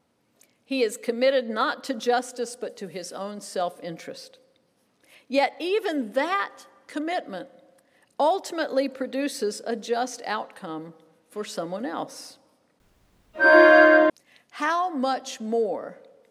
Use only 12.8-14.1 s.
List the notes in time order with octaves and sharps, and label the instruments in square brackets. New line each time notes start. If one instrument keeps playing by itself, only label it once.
[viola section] D#4 F4 [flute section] C#5 G6